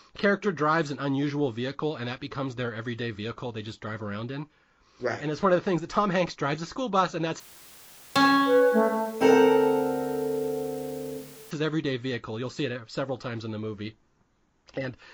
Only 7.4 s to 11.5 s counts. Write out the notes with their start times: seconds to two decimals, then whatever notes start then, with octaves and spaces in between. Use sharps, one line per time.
8.16 C#4
8.46 B4
8.73 A3
9.20 D2 C4 A4 A#4 C5 F#5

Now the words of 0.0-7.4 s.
character drives an unusual vehicle and that becomes their everyday vehicle they just drive around in. Right. And it's one of the things that Tom Hanks drives a school bus, and that's